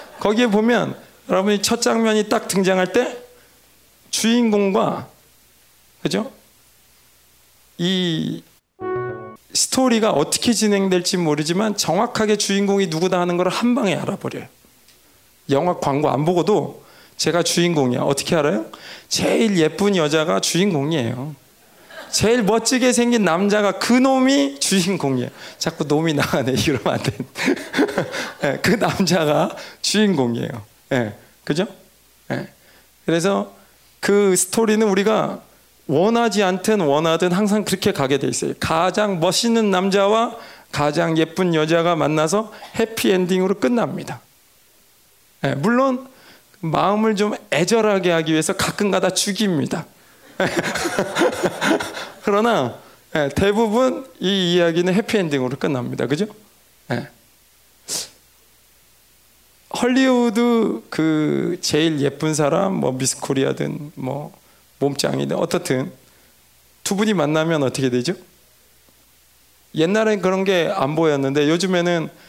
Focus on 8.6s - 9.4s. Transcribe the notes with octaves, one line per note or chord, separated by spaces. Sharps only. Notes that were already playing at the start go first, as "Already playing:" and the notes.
A2 F#4
B2
A2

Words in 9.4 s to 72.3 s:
스토리가 어떻게 진행될지 모르지만 정확하게 주인공이 누구다 하는 걸 한 방에 알아버려요. 영화 광고 안 보고도 제가 주인공이야. 어떻게 알아요? 제일 예쁜 여자가 주인공이에요. 제일 멋지게 생긴 남자가 그 놈이 주인공이에요. 자꾸 놈이 나가네. 이러면 안 돼. 네, 그 남자가 주인공이에요. 네, 그죠? 네. 그래서 그 스토리는 우리가 원하지 않든 원하든 항상 그렇게 가게 돼 있어요. 가장 멋있는 남자와 가장 예쁜 여자가 만나서 해피엔딩으로 끝납니다. 네, 물론 마음을 좀 애절하게 하기 위해서 가끔가다 죽입니다. 그러나 네, 대부분 이 이야기는 해피엔딩으로 끝납니다. 그죠? 네. 헐리우드 그 제일 예쁜 사람 뭐 미스 코리아든 뭐 몸짱이든 어떻든 두 분이 만나면 어떻게 되죠? 옛날엔 그런 게 안 보였는데 요즘에는